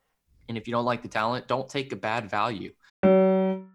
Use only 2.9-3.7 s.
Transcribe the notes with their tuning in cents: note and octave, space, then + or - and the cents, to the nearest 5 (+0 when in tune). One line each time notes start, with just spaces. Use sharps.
F#3 +40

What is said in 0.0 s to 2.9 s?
And if you don't like the talent, don't take a bad value.